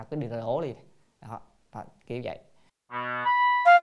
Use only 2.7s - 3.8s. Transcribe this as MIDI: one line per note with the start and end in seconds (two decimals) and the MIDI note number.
2.91 3.23 47
3.25 3.64 83
3.66 3.76 77